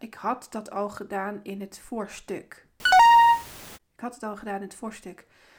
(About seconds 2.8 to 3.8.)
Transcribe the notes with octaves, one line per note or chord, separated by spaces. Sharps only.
F#6
F#5
A#5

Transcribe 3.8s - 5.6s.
Ik had het al gedaan in het voorstuk.